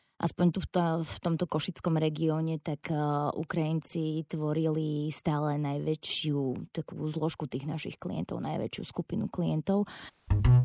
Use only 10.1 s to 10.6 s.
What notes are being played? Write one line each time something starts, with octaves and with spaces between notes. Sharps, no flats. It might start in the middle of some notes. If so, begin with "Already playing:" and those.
G#2
B2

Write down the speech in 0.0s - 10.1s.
aspoň tu v, to, v tomto košickom regióne, tak uh, Ukrajinci tvorili stále najväčšiu takú zložku tých našich klientov, najväčšiu skupinu klientov